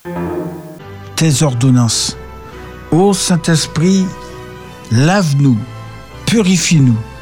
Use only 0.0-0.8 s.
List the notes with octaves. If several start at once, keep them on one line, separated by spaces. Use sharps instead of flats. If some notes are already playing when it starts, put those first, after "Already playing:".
F3
F2
D#3
D#3